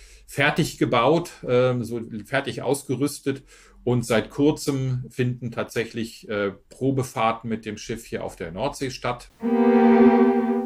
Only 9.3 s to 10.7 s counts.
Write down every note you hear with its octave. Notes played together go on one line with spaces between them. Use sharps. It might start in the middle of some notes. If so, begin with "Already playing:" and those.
A#3 B3 G4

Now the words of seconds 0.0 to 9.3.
fertig gebaut, äh, so fertig ausgerüstet. Und seit kurzem finden tatsächlich äh, Probefahrten mit dem Schiff hier auf der Nordsee statt,